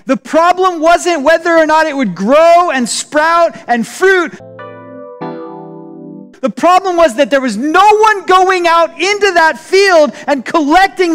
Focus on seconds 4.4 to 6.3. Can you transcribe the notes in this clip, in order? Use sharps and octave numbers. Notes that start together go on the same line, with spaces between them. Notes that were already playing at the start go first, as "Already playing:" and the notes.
Already playing: A2 F3 A3 C4
B4 D5
E3 G3 B3 D4